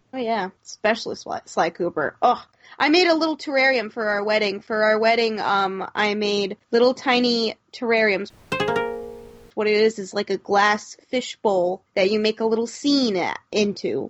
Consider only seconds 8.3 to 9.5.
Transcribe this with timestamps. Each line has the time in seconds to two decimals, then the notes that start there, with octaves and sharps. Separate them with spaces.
8.52 C5
8.60 G#4
8.68 A#3
8.76 A#4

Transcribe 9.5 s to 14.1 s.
What it is is like a glass fish bowl that you make a little scene at, into.